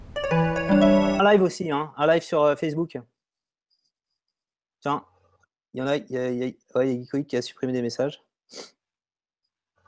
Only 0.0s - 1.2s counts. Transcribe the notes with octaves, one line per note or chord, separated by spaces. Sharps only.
D5
C#5
E3 B4
C#5
G3 D4
E5